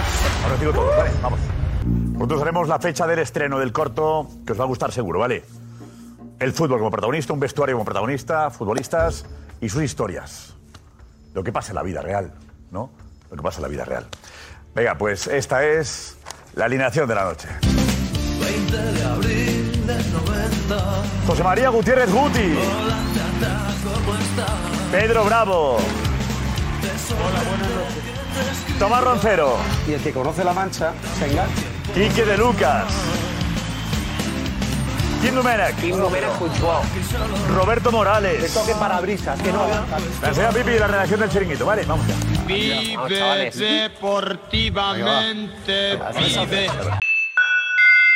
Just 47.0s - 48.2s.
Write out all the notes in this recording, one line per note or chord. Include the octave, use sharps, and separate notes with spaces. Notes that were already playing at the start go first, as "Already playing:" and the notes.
E7
F#6
C7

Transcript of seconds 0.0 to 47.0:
Ahora os digo todo, ¿vale? Vamos. Nosotros haremos la fecha del estreno del corto, que os va a gustar seguro, ¿vale? El fútbol como protagonista, un vestuario como protagonista, futbolistas y sus historias. Lo que pasa en la vida real, ¿no? Lo que pasa en la vida real. Venga, pues esta es la alineación de la noche. 20 de abril del 90. José María Gutiérrez Guti, Hola, tata, ¿cómo estás? Pedro Bravo, Hola, buenas noches. Tomás Roncero, Y el que conoce la mancha se engancha. Quique de Lucas, Kim Numerak, Roberto Morales. toque parabrisas, que no. La enseña Pipi y la redacción del chiringuito, ¿vale? Vamos ya. Vive deportivamente, vive.